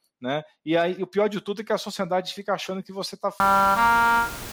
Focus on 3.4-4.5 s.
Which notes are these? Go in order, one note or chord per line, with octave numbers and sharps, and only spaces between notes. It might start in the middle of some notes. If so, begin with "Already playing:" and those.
Already playing: G3
A#3